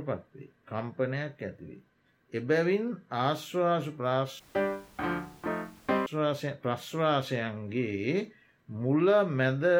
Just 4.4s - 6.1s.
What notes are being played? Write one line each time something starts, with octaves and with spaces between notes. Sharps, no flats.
G3 D4 G4 D5
D2 D3 F3
F3 A3 D#4
G3 C4 G4 C5 D#5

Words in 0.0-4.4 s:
පත්වේ. කම්පනයක් ඇතිවේ. එබැවින් ආශ්වාස